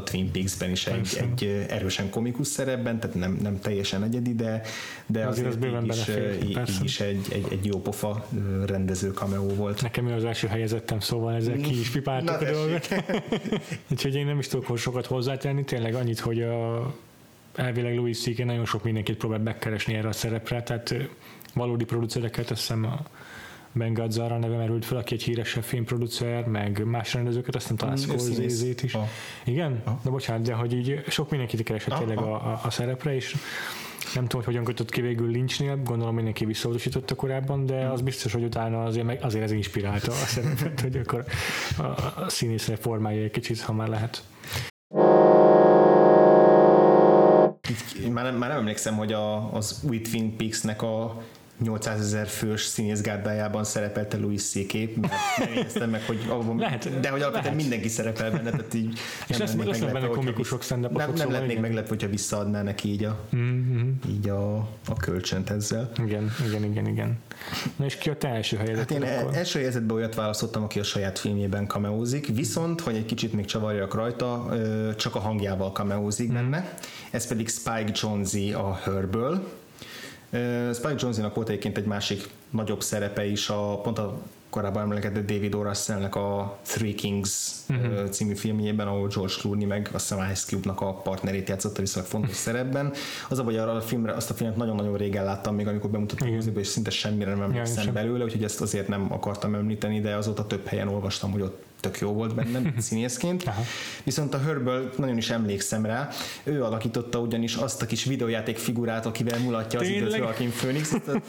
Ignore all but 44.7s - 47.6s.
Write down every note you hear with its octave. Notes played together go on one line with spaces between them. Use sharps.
D#3 F3 F#3 G#3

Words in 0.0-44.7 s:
Twin Peaks-ben is egy, egy erősen komikus szerepben, tehát nem, nem teljesen egyedi, de, de azért, azért az így, is, így, így is egy, egy, egy jó pofa rendező cameo volt. Nekem ő az első helyezettem, szóval ezzel ki is pipáltuk a dolgot. Úgyhogy én nem is tudok sokat hozzátenni, tényleg annyit, hogy a, elvileg Louis C.K. nagyon sok mindenkit próbál megkeresni erre a szerepre, tehát valódi producereket, azt hiszem a Ben Gazzara neve merült fel, aki egy híresebb filmproducer, meg más rendezőket, aztán talán mm, Scorsese-t is. Ah. Igen? Ah. De bocsánat, de hogy így sok mindenkit keresett tényleg a, a, a szerepre, és Nem tudom, hogy hogyan kötött ki végül Lynchnél, gondolom mindenki visszautasította korábban, de az biztos, hogy utána azért, meg, azért ez inspirálta a szerepet, hogy akkor a, a színészre formálja egy kicsit, ha már lehet.